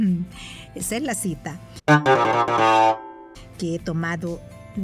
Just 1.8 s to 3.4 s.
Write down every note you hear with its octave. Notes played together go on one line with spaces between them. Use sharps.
D3
C3
A#2
A2
A#2
A#2
A2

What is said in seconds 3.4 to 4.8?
que he tomado